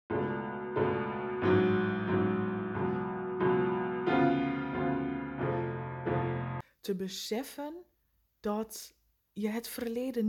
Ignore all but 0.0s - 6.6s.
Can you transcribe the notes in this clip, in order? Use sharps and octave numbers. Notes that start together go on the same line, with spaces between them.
C#2 B2 A3 D4
C#2 B2 A3 D4
A1 G#2 F#3
A1 G#2 F#3
C#2 B2 F#3
C#2 B2 F#3
D2 C#3 F3 B3 F4
D2 C#3 F3 B3 F4
F1 F2 F3 A3
F1 F2 F3 A3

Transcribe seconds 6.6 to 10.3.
te beseffen dat je het verleden